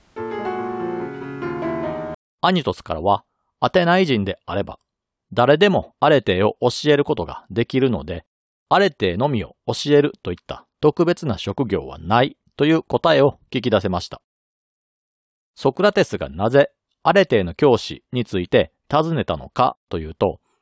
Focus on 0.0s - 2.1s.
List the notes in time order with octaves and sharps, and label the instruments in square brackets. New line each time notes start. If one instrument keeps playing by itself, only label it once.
[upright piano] A#2 A4
G#4
G#3
F#4
A#2
F3
C#3
C#3
D#2 F4
D#2 E4
E2 D#4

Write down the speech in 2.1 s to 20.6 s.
アニュトスからはアテナイ人であれば誰でもアレテーを教えることができるので、アレテーのみを教えるといった特別な職業はないという答えを聞き出せました。ソクラテスがなぜアレテーの教師について尋ねたのかというと、